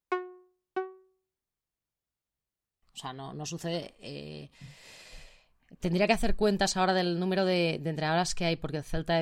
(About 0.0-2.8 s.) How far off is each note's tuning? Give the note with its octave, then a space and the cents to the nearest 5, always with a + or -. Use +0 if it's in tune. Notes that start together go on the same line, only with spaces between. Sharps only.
F#4 -25
F#4 +30